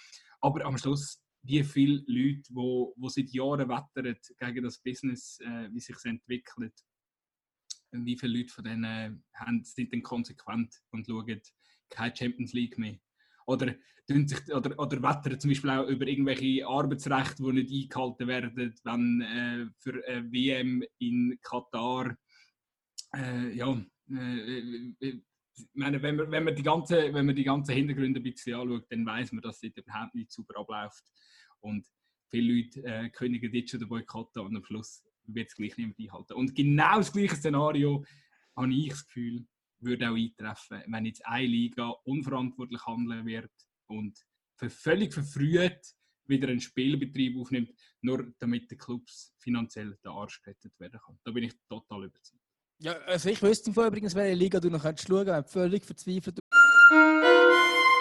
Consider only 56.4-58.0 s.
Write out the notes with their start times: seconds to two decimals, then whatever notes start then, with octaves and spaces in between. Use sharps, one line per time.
56.53 F6
56.91 D#4
57.22 F4 B4
57.51 C6